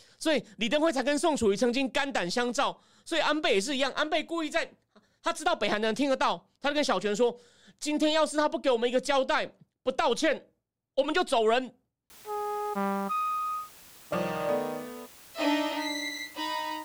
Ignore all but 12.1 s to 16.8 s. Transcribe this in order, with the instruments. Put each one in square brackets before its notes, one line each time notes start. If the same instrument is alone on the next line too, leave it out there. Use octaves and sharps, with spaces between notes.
[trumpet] G#4
G3
D#6
[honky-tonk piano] C2 F3 C#5 [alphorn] D#3 [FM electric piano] D5
[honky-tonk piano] A3 B3
[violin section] D4 D#4 D#5 E5
B6 C7
D#4 A#5 B5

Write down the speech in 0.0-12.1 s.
所以李登辉才跟宋楚瑜曾经肝胆相照。所以安倍也是一样，安倍故意在他知道北韩的人听得到，他就跟小泉说，今天要是他不给我们一个交代，不道歉，我们就走人。